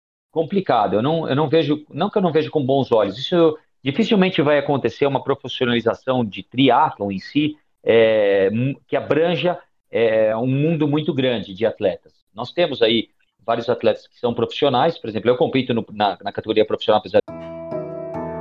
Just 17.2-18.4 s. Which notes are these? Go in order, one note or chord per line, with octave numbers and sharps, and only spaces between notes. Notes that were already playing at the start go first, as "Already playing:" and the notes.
E2 E4
D#3 F#3 B3 D#4 E4
E2 A4